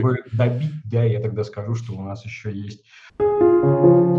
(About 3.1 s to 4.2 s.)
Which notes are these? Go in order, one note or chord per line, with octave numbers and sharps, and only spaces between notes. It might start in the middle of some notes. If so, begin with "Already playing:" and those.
G#4
F4
C#3
F3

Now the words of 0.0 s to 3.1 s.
Чтобы добить, да, я тогда скажу, что у нас еще есть